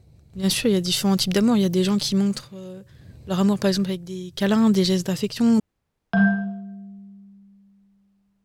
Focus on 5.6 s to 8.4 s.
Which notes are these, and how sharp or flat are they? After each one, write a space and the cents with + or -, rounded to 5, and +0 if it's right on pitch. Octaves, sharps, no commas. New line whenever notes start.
G3 +15